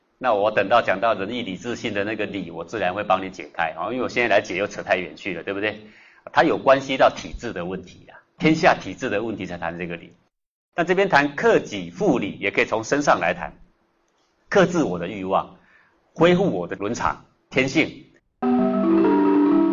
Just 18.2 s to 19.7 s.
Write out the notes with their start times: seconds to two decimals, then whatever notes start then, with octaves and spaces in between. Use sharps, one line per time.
18.43 B3 G4
18.59 G3
18.74 G3
18.83 E4
18.89 G3 F#4
18.98 G4
19.04 D4 A4
19.19 D4
19.25 G4
19.35 D4
19.46 E4
19.51 G3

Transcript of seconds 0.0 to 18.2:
那我等到讲到仁义礼智信的那个礼，我自然会帮你解开啊。因为我现在来解又扯太远去了，对不对？它有关系到体制的问题呀，天下体制的问题才谈这个理。那这边谈克己复礼，也可以从身上来谈，克制我的欲望，恢复我的伦常天性，